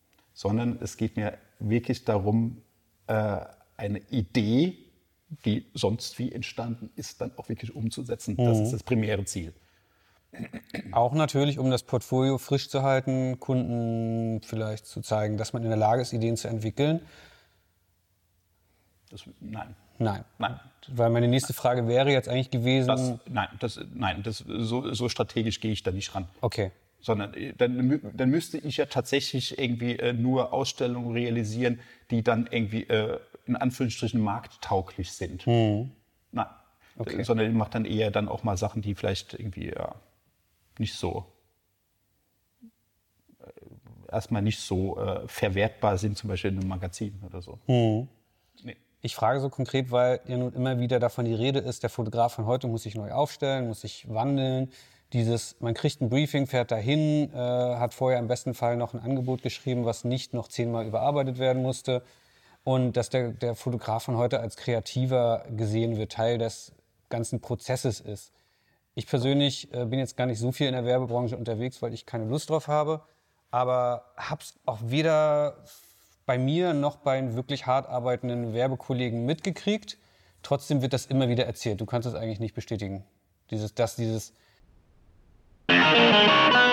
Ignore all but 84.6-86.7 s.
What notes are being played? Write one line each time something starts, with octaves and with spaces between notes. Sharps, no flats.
F2
D#4 A#4
A#3 D4
G#3
D#4 C#5
B4 F#5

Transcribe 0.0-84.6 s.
sondern es geht mir wirklich darum, äh, eine Idee, die sonst wie entstanden ist, dann auch wirklich umzusetzen. Das ist das primäre Ziel. Auch natürlich, um das Portfolio frisch zu halten, Kunden vielleicht zu zeigen, dass man in der Lage ist, Ideen zu entwickeln. Das, nein. Nein. Nein. Weil meine nächste Frage wäre jetzt eigentlich gewesen. Das, nein, das, nein, das, so, so strategisch gehe ich da nicht ran. okay. Sondern äh, dann, dann müsste ich ja tatsächlich irgendwie äh, nur Ausstellungen realisieren, die dann irgendwie äh, in Anführungsstrichen markttauglich sind. Nein. Okay. Äh, Sondern ich mache dann eher dann auch mal Sachen, die vielleicht irgendwie ja, nicht so äh, erstmal nicht so äh, verwertbar sind, zum Beispiel in einem Magazin oder so. Nee. Ich frage so konkret, weil ja nun immer wieder davon die Rede ist, der Fotograf von heute muss sich neu aufstellen, muss sich wandeln. Dieses, man kriegt ein Briefing, fährt dahin, äh, hat vorher im besten Fall noch ein Angebot geschrieben, was nicht noch zehnmal überarbeitet werden musste. Und dass der, der Fotograf von heute als Kreativer gesehen wird, Teil des ganzen Prozesses ist. Ich persönlich äh, bin jetzt gar nicht so viel in der Werbebranche unterwegs, weil ich keine Lust drauf habe, aber hab's auch weder bei mir noch bei wirklich hart arbeitenden Werbekollegen mitgekriegt. Trotzdem wird das immer wieder erzählt. Du kannst es eigentlich nicht bestätigen. Dieses, dass dieses,